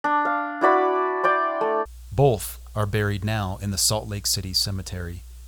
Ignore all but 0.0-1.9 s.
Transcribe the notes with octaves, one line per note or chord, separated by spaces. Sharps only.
D4
F5
E4 F#4 D5 B5
D5 G5 C6
A3